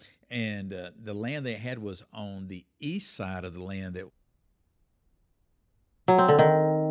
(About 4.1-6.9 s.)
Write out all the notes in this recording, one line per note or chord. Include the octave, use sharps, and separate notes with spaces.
F#3
C4
D3
D#3